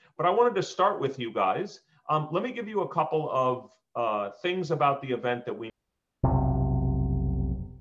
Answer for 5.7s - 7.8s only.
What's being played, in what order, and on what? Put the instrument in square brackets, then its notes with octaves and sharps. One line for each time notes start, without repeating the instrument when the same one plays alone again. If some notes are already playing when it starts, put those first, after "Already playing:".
[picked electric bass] F1 B1 C3